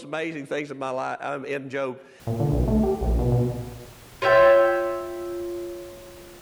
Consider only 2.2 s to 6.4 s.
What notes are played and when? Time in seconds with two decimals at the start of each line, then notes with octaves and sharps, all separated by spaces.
2.27 A#2
2.40 D3
2.52 B1
2.68 A3
2.83 G4
3.01 A#1
3.19 B2
3.32 B2
4.22 F4 C#5 E5 G5